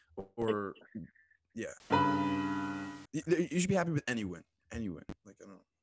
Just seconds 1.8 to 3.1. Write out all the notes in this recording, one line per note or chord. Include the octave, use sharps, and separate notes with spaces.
G2 C#3 B4 B5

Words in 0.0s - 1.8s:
or yeah.